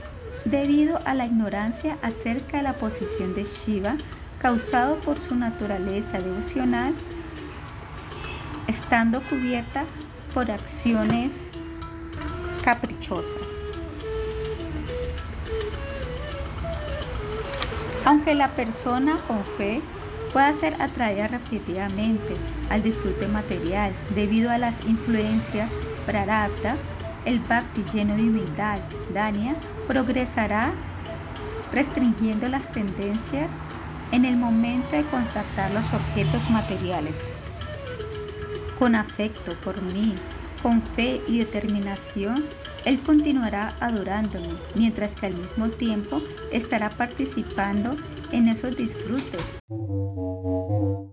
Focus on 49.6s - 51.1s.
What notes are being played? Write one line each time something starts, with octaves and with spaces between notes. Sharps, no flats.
A2
G#2
G2
F#2
F#2
G#2
G2